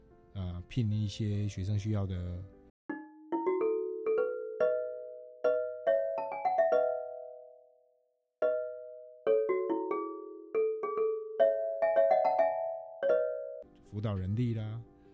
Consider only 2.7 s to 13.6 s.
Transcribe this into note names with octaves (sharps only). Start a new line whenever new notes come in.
D#4
E4
F#4
A4
A4
B4
B4 D#5
B4 D#5
C#5 E5
A5
G#5
F#5
E5
B4 D#5
B4 D#5
A4 C#5
F#4
E4
G#4
A4
G#4
A4
C#5 E5
E5 G#5
C#5 E5
D#5 F#5
F#5 A5
E5 G#5
C#5
B4 D#5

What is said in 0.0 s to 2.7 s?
呃聘一些学生需要的